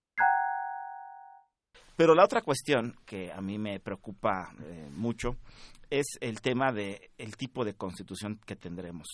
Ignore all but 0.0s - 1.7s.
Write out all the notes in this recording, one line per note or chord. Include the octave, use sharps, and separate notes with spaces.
F#5 G5 A#5 F#6 G#6 C7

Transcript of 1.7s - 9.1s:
Pero la otra cuestión que a mí me preocupa eh, mucho es el tema de el tipo de constitución que tendremos.